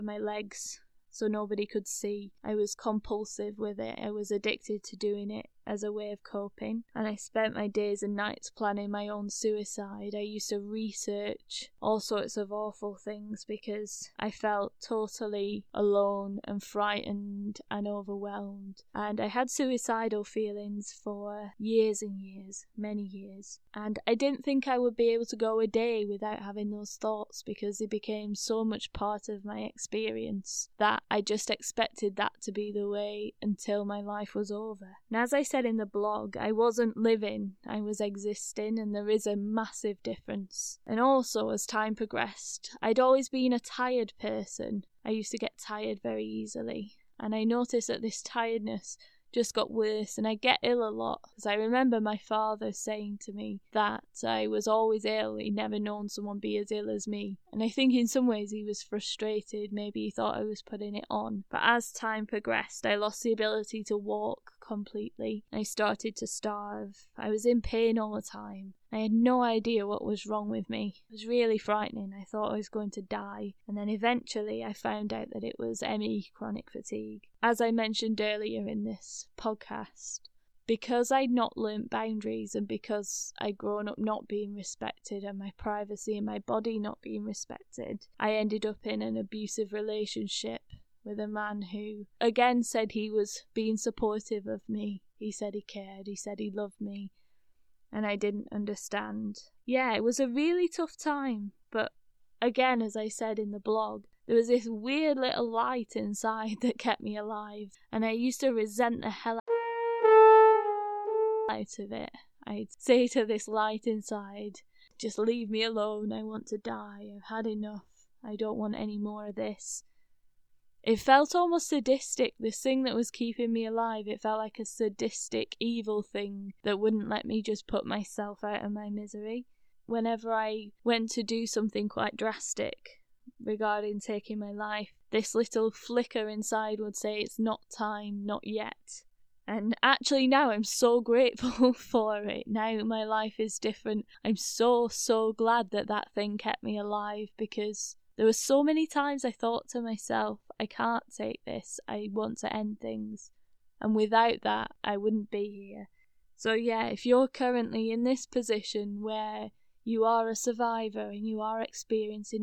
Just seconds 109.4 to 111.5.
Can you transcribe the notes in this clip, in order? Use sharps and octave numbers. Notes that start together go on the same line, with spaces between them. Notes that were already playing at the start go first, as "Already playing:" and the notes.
A#4
A4
G#4
A4